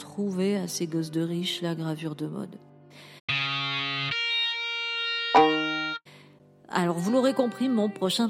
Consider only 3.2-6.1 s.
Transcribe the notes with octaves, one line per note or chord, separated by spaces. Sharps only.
C#3
A#4
D#3 G5 B5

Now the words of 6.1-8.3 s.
Alors vous l'aurez compris, mon prochain